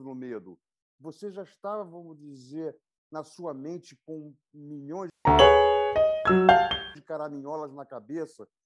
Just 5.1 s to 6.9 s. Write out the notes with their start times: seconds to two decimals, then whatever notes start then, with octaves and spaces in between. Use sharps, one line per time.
5.25 D2 A#5
5.39 G#4 B4 C#5 F#7
5.96 D#5
6.25 F#3 E6 G#6
6.49 F5 A5 G6
6.71 G7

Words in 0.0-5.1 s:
no medo, você já estava, vamos dizer, na sua mente com milhões